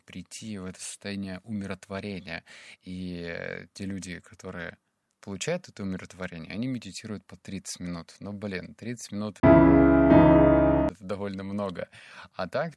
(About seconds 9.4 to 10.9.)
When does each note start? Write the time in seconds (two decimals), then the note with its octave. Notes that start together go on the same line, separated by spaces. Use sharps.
9.43 C#2 C#3 E3 E4
10.10 C#2 C#3 E3 D#4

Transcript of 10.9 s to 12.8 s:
это довольно много. А так,